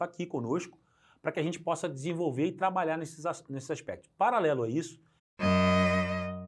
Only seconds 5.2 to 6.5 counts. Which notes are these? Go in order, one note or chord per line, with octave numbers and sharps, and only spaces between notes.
F#2 D#5